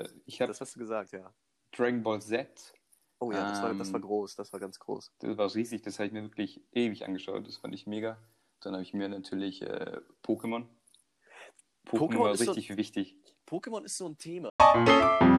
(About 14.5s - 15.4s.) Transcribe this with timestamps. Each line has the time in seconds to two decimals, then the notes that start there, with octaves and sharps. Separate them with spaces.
14.60 D5 D#5 G#5 A5 C#6 D#6
14.74 A#2
14.86 C#4 A4 D#6 C7 G7
15.00 E5 D6
15.21 F2 G3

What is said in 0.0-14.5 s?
Äh, Ich habe Das hast du gesagt, ja. Dragon Ball Z. Oh ja, das, war, das Ähm, war groß, das war ganz groß. Das war riesig. Das habe ich mir wirklich ewig angeschaut. Das fand ich mega. Dann habe ich mir natürlich äh, Pokémon. Pokémon Pokémon war ist so- richtig wichtig. Pokémon ist so ein Thema.